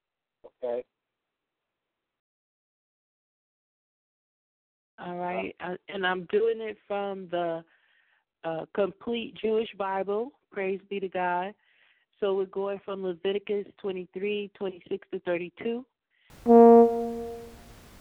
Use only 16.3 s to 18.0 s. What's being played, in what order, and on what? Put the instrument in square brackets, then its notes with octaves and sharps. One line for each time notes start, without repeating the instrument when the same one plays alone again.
[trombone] A#3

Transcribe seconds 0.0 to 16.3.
Okay. All right, uh, and I'm doing it from the uh, complete Jewish Bible. Praise be to God. So we're going from Leviticus 23, 26 to 32.